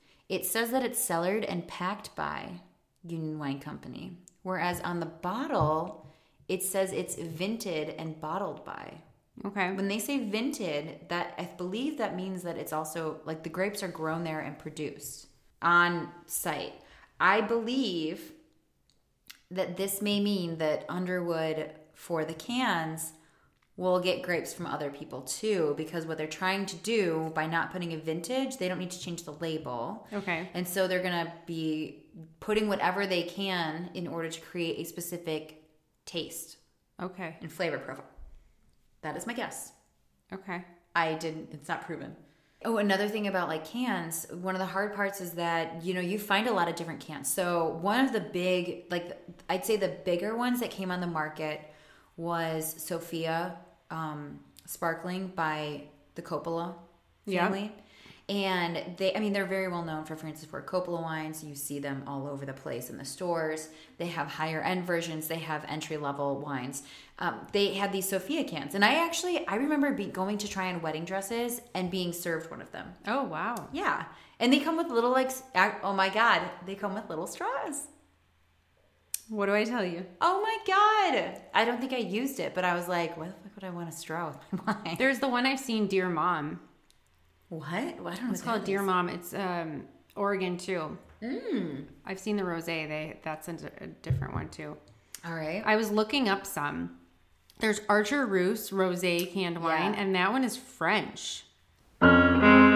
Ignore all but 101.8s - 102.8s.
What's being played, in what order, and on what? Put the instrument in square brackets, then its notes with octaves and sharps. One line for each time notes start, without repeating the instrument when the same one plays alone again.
[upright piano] F2 F6 [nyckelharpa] C#4
[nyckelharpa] G#3 C4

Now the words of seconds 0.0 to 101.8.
it says that it's cellared and packed by Union Wine Company. Whereas on the bottle, it says it's vinted and bottled by. Okay. When they say vinted, that I believe that means that it's also like the grapes are grown there and produced on site. I believe that this may mean that Underwood for the cans will get grapes from other people too because what they're trying to do by not putting a vintage, they don't need to change the label. Okay. And so they're going to be putting whatever they can in order to create a specific taste Okay. and flavor profile. That is my guess. Okay. I didn't, it's not proven. Oh, another thing about like cans, one of the hard parts is that, you know, you find a lot of different cans. So, one of the big, like, I'd say the bigger ones that came on the market was Sofia um, Sparkling by the Coppola Yeah. And they, I mean, they're very well known for Francis Ford Coppola wines. You see them all over the place in the stores. They have higher end versions. They have entry level wines. Um, they had these Sofia cans, and I actually I remember be, going to try on wedding dresses and being served one of them. Oh, wow. Yeah, and they come with little like oh my god, they come with little straws. What do I tell you? Oh my god, I don't think I used it, but I was like, why the fuck would I want a straw with my wine? There's the one I've seen, Dear Mom. What? Well, I don't know. It's called Dear is. Mom. It's um, Oregon too. Mm. I've seen the rosé. They that's a, a different one too. All right. I was looking up some. There's Archer Roose rosé canned wine, Yeah. and that one is French.